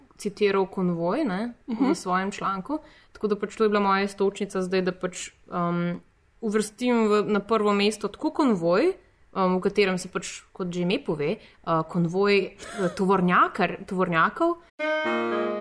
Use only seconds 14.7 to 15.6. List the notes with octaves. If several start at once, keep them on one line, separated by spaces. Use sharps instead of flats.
D#4
A#2
G#3